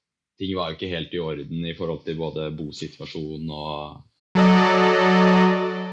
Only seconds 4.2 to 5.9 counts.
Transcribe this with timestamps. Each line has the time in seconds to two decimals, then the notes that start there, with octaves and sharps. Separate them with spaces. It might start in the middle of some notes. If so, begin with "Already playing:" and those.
4.35 F#3 A4 D5 D#5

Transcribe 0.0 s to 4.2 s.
Ting var jo ikke helt i orden i forhold til både bosituasjon og